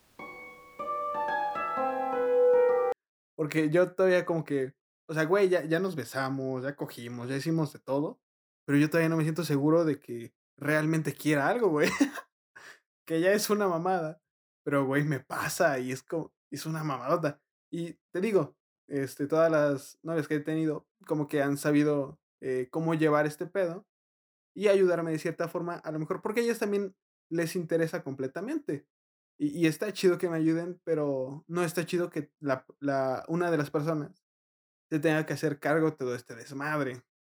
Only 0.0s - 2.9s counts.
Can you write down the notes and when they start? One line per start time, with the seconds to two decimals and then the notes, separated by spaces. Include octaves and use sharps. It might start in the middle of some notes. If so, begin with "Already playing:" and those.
0.19 C#6
0.79 D5
1.14 A5
1.28 G#5
1.55 E5
1.77 C4
2.12 B4
2.53 A#4
2.69 G4